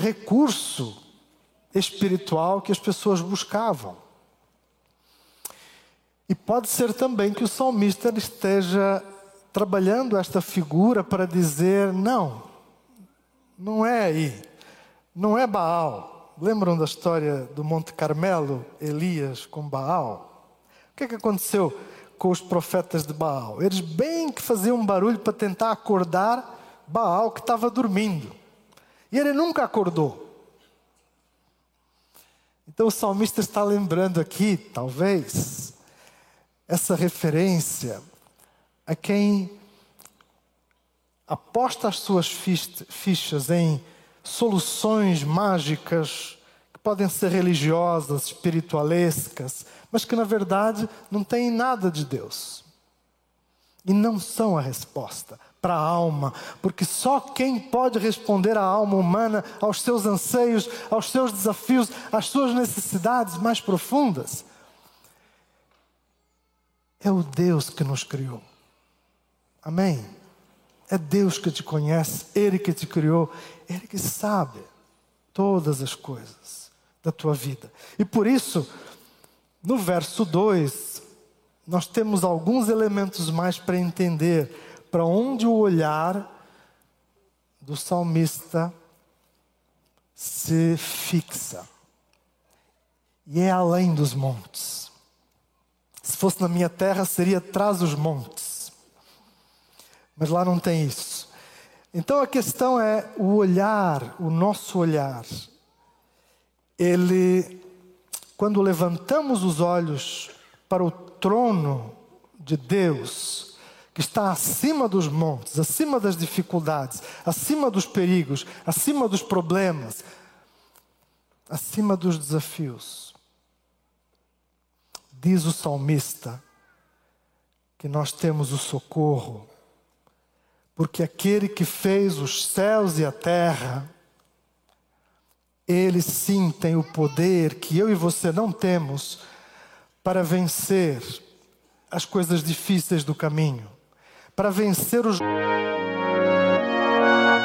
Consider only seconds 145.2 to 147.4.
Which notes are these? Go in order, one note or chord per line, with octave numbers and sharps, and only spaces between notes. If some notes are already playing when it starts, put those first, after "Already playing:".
Already playing: G#2 G#3 D#4
A#4
G#2 F#3 C#4
C#5
A#2 A#3 C#4 D#5
F#5